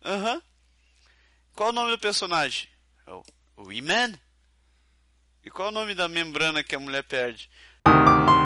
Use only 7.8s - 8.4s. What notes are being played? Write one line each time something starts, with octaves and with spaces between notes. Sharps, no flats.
D2 C3 D#3 D#6
D6
C6